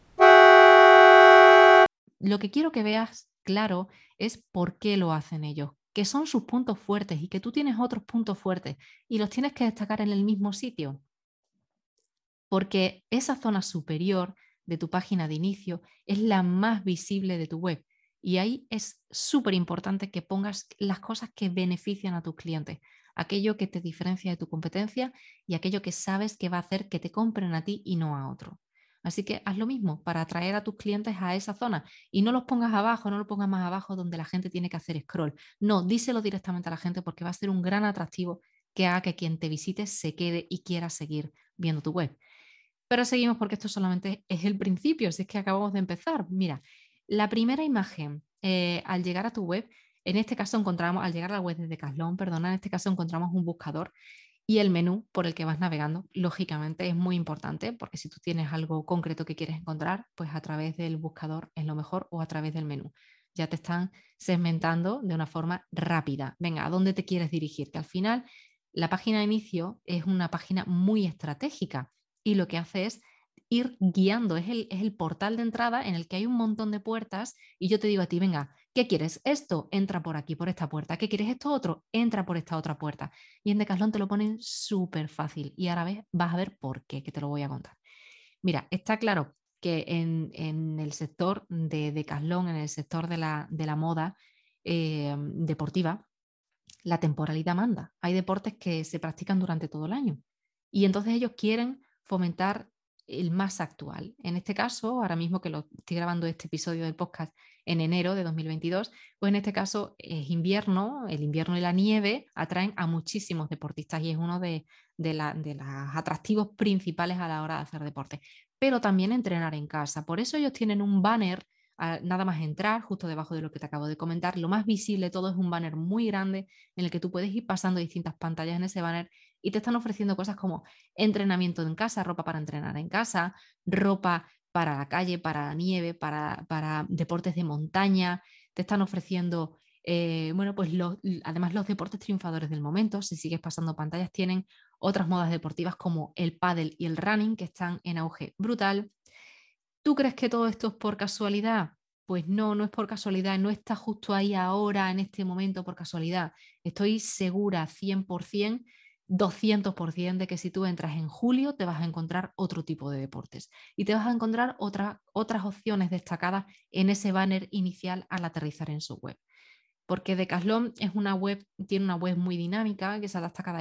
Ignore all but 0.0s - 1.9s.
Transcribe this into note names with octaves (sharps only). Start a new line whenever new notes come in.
F#4 G#4 E5 F#5 G5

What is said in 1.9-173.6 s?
Lo que quiero que veas claro es por qué lo hacen ellos, que son sus puntos fuertes y que tú tienes otros puntos fuertes y los tienes que destacar en el mismo sitio. Porque esa zona superior de tu página de inicio es la más visible de tu web. Y ahí es súper importante que pongas las cosas que benefician a tus clientes, aquello que te diferencia de tu competencia y aquello que sabes que va a hacer que te compren a ti y no a otro. Así que haz lo mismo para atraer a tus clientes a esa zona y no los pongas abajo, no los pongas más abajo donde la gente tiene que hacer scroll. No, díselo directamente a la gente porque va a ser un gran atractivo que haga que quien te visite se quede y quiera seguir viendo tu web. Pero seguimos porque esto solamente es el principio, si es que acabamos de empezar. Mira, la primera imagen eh, al llegar a tu web, en este caso encontramos, al llegar a la web de Decathlon, perdona, en este caso encontramos un buscador y el menú por el que vas navegando, lógicamente, es muy importante porque si tú tienes algo concreto que quieres encontrar, pues a través del buscador es lo mejor o a través del menú. Ya te están segmentando de una forma rápida. Venga, ¿a dónde te quieres dirigir? Que al final la página de inicio es una página muy estratégica y lo que hace es ir guiando, es el, es el, portal de entrada en el que hay un montón de puertas y yo te digo a ti, venga, ¿qué quieres? Esto, entra por aquí, por esta puerta. ¿Qué quieres esto otro? Entra por esta otra puerta. Y en Decathlon te lo ponen súper fácil y ahora ves, vas a ver por qué, que te lo voy a contar. Mira, está claro que en, en el sector de Decathlon, en el sector de la, de la moda eh, deportiva, la temporalidad manda. Hay deportes que se practican durante todo el año y entonces ellos quieren fomentar el más actual. En este caso, ahora mismo que lo estoy grabando este episodio del podcast en enero de 2022, pues en este caso es invierno, el invierno y la nieve atraen a muchísimos deportistas y es uno de, de, de los atractivos principales a la hora de hacer deporte. Pero también entrenar en casa. Por eso ellos tienen un banner nada más entrar, justo debajo de lo que te acabo de comentar, lo más visible todo es un banner muy grande en el que tú puedes ir pasando distintas pantallas en ese banner y te están ofreciendo cosas como entrenamiento en casa, ropa para entrenar en casa, ropa para la calle, para la nieve, para, para deportes de montaña, te están ofreciendo Eh, bueno, pues además los deportes triunfadores del momento, si sigues pasando pantallas, tienen otras modas deportivas como el paddle y el running que están en auge brutal. ¿Tú crees que todo esto es por casualidad? Pues no, no es por casualidad, no está justo ahí ahora, en este momento, por casualidad. Estoy segura 100%, 200% de que si tú entras en julio te vas a encontrar otro tipo de deportes y te vas a encontrar otras opciones destacadas en ese banner inicial al aterrizar en su web porque Decathlon es una web, tiene una web muy dinámica que se adapta a cada